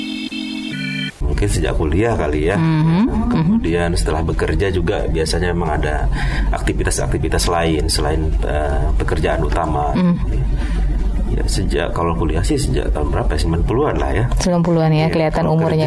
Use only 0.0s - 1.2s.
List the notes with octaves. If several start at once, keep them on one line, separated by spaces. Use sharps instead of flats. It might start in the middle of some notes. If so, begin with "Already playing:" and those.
Already playing: A3 C4 D#4
A3 C4 D#4
D3 G3 C4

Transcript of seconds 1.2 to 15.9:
mungkin sejak kuliah kali ya. Kemudian setelah bekerja juga biasanya memang ada aktivitas-aktivitas lain selain eh, pekerjaan utama. Ya sejak kalau kuliah sih sejak tahun berapa ya 90-an lah ya. 90-an ya, Iya, kelihatan kalau umurnya